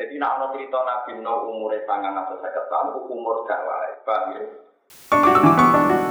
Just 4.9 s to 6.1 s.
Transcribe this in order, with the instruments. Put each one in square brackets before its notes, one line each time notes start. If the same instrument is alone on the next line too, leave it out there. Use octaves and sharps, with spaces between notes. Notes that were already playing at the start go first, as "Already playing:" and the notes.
[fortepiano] D4 [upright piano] C#6
[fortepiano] F#4 [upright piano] D6
[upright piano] E6
[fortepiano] E3 [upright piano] D6
[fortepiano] B3 [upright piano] C#6
[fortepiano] D4
F#4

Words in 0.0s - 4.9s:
Jadi nak ono cerita Nabi Nuh umure sangat atau saya tahun umur dakwah. Paham ya?